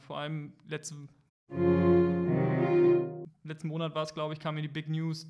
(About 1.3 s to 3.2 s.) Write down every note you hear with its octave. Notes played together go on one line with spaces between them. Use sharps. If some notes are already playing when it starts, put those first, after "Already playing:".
F#2 C#3 F3 F4
C3 D#3 F#3
F4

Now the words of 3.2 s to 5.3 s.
letzten Monat war es, glaube ich, kam mir die Big News.